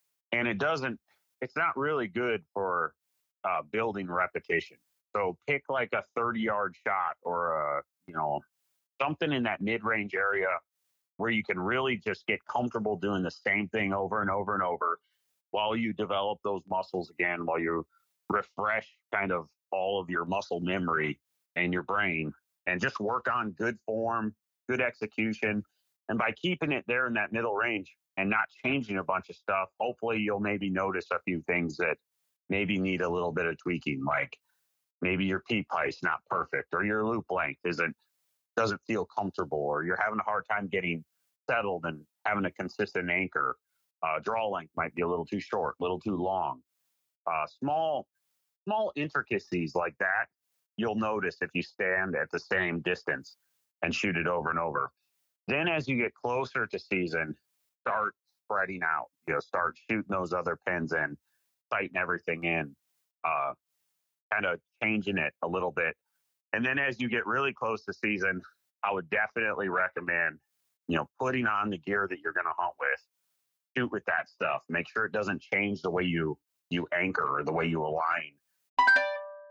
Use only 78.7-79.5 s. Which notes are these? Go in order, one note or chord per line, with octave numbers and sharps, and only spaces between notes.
B5
G6
D5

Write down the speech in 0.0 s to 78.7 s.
and it doesn't. It's not really good for uh, building repetition. So pick like a 30 yard shot or a you know something in that mid range area where you can really just get comfortable doing the same thing over and over and over while you develop those muscles again, while you refresh kind of all of your muscle memory and your brain and just work on good form, good execution, and by keeping it there in that middle range and not changing a bunch of stuff, hopefully you'll maybe notice a few things that maybe need a little bit of tweaking, like maybe your peep height's not perfect or your loop length isn't doesn't feel comfortable or you're having a hard time getting settled and having a consistent anchor. Uh, draw length might be a little too short, a little too long. Uh, small, small intricacies like that, you'll notice if you stand at the same distance and shoot it over and over. Then as you get closer to season, start spreading out. You know, start shooting those other pins in, tighten everything in, uh, kind of changing it a little bit. And then as you get really close to season, I would definitely recommend, you know, putting on the gear that you're going to hunt with. Shoot with that stuff. Make sure it doesn't change the way you you anchor or the way you align,